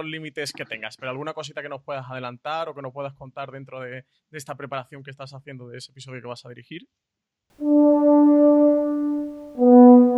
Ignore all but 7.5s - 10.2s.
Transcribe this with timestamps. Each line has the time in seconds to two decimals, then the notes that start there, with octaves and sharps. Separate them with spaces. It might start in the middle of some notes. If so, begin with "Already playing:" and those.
7.61 D4
9.58 B3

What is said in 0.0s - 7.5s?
límites que tengas? Pero alguna cosita que nos puedas adelantar o que nos puedas contar dentro de, de esta preparación que estás haciendo de ese episodio que vas a dirigir?